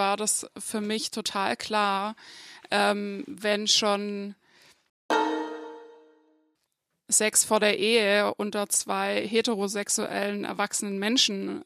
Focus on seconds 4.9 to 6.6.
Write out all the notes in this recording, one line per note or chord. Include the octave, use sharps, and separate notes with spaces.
D#4 A4 A#4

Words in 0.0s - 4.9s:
war das für mich total klar, ähm, wenn schon